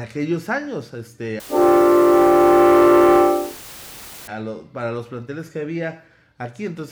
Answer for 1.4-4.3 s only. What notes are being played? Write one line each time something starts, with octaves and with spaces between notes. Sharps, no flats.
C4 D4 F4 G4 A4